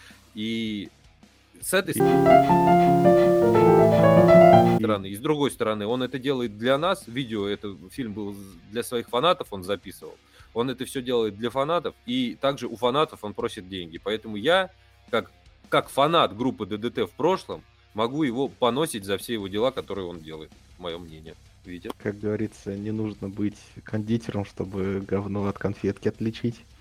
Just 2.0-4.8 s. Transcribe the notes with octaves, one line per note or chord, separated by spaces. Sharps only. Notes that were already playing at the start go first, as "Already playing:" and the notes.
Already playing: C#3 F3 G4
C#3
E5
C#3 F5
F3 A5
F3 F5
C#3
F3 D5
F3
A2 A#4
A4
E3
G4
A2 E5
D5
E3
C#5
F3 D5
E5
F3
F5
A#2 G5